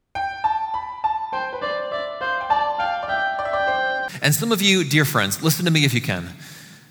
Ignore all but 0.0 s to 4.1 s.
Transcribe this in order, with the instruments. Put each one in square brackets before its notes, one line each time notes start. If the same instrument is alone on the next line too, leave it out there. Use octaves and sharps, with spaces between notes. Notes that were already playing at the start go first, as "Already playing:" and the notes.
[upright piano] G5
A5
B5
A5
[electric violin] C5 [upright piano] G5
[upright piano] B4
[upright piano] C5 [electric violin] D5
[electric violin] D5 [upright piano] E5
[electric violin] C5 [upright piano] F5
[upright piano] G5
[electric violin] D5 [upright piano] A5
[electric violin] F5 [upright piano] G5
[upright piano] D5
[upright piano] E5 [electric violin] G5
[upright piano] D5
E5
[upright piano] D5 [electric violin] G5
[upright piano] C5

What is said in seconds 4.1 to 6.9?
And some of you, dear friends, listen to me if you can.